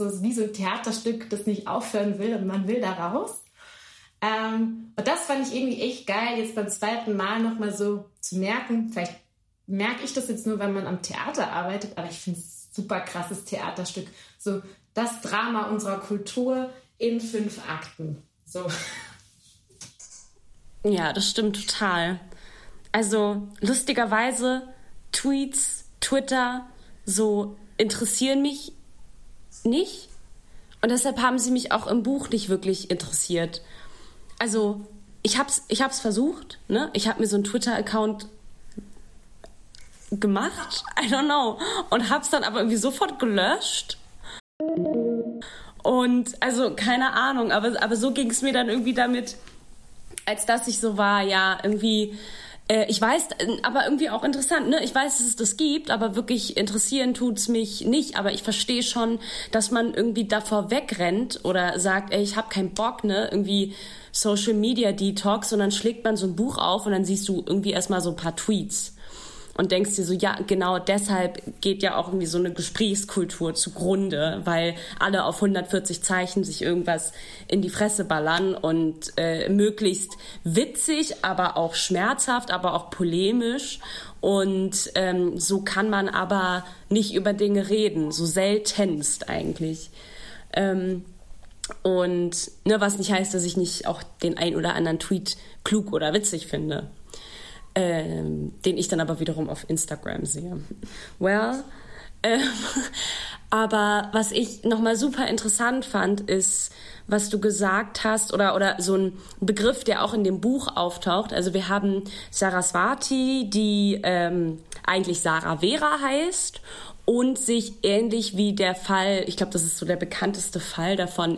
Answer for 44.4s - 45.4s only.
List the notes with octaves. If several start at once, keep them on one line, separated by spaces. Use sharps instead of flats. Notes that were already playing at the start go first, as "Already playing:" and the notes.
D#4
E4
F3
D#4
A#3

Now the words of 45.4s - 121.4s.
Und also keine Ahnung, aber, aber so ging es mir dann irgendwie damit, als dass ich so war, ja, irgendwie äh, ich weiß, aber irgendwie auch interessant, ne? Ich weiß, dass es das gibt, aber wirklich interessieren tut's mich nicht. Aber ich verstehe schon, dass man irgendwie davor wegrennt oder sagt, ey, ich habe keinen Bock, ne? Irgendwie Social Media Detox und dann schlägt man so ein Buch auf und dann siehst du irgendwie erstmal so ein paar Tweets und denkst dir so, ja, genau deshalb geht ja auch irgendwie so eine Gesprächskultur zugrunde, weil alle auf 140 Zeichen sich irgendwas in die Fresse ballern und äh, möglichst witzig, aber auch schmerzhaft, aber auch polemisch. Und ähm, so kann man aber nicht über Dinge reden, so seltenst eigentlich. Ähm, und ne, was nicht heißt, dass ich nicht auch den ein oder anderen Tweet klug oder witzig finde ähm, den ich dann aber wiederum auf Instagram sehe. Well, ähm, aber was ich nochmal super interessant fand, ist, was du gesagt hast, oder, oder so ein Begriff, der auch in dem Buch auftaucht. Also wir haben Saraswati, die ähm, eigentlich Sarah Vera heißt und sich ähnlich wie der Fall, ich glaube, das ist so der bekannteste Fall davon